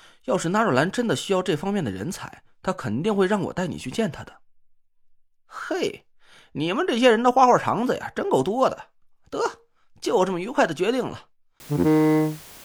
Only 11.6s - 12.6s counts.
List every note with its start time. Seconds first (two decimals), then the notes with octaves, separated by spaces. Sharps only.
11.70 D3
11.77 F2
11.84 D#3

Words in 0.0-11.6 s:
要是纳若兰真的需要这方面的人才，她肯定会让我带你去见她的。”嘿，你们这些人的花花肠子呀，真够多的。得，就这么愉快的决定了。